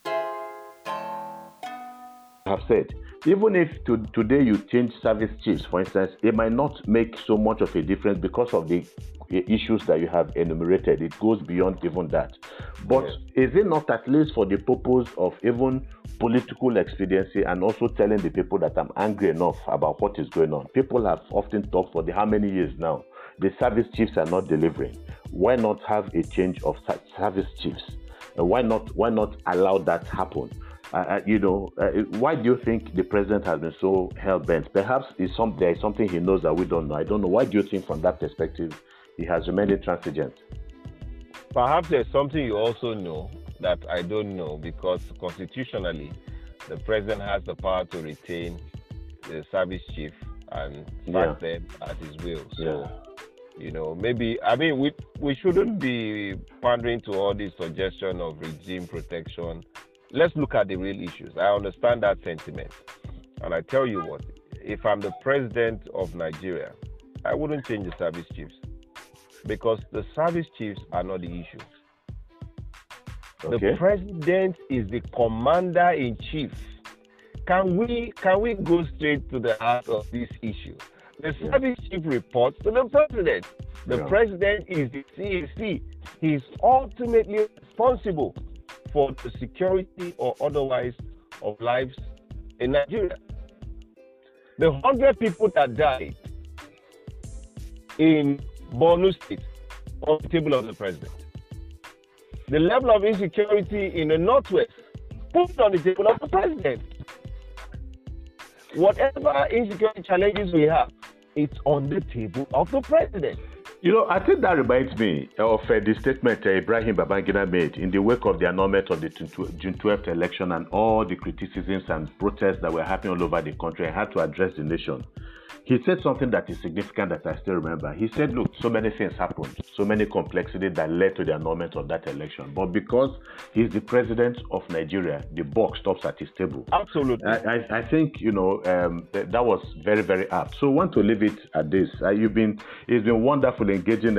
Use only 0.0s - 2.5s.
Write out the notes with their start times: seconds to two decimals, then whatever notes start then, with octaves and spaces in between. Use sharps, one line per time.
0.05 F4 G#4 C5 E5
0.85 E2 G#3 C#5 G5 A5
1.63 B3 F#5